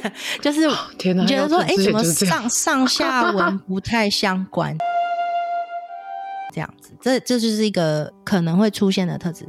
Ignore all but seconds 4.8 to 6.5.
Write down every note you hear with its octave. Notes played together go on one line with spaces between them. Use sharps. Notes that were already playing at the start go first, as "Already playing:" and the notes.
Already playing: F5
G5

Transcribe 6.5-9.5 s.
这样子，这这就是一个可能会出现的特质。